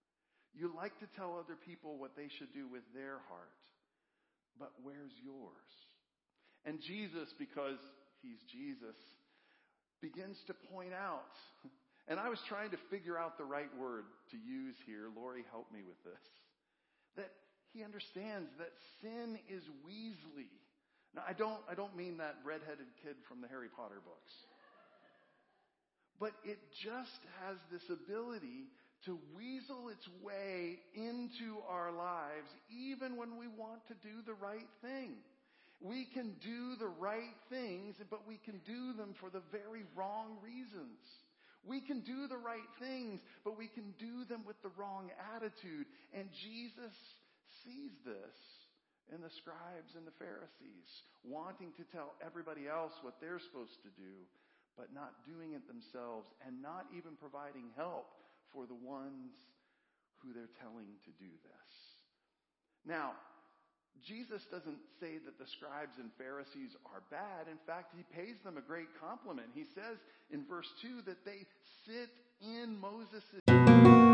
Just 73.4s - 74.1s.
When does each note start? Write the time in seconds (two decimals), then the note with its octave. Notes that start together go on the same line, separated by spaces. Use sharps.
73.48 B2
73.67 A#3
73.85 F#4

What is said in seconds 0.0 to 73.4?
You like to tell other people what they should do with their heart, but where's yours? And Jesus, because he's Jesus, begins to point out, and I was trying to figure out the right word to use here. Lori, help me with this. That he understands that sin is Weasley. Now, I don't, I don't mean that redheaded kid from the Harry Potter books. But it just has this ability to weasel its way into our lives even when we want to do the right thing. We can do the right things, but we can do them for the very wrong reasons. We can do the right things, but we can do them with the wrong attitude. And Jesus sees this in the scribes and the Pharisees, wanting to tell everybody else what they're supposed to do, but not doing it themselves and not even providing help for the ones who they're telling to do this. Now, Jesus doesn't say that the scribes and Pharisees are bad. In fact, he pays them a great compliment. He says in verse 2 that they sit in Moses'